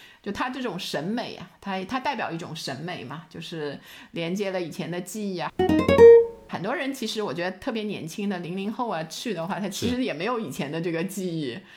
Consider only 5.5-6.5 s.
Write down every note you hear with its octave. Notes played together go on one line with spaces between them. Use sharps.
F#4
D#4
C5
C#5
A#4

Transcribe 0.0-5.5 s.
就他这种审美啊，他他代表一种审美嘛，就是连接了以前的记忆啊。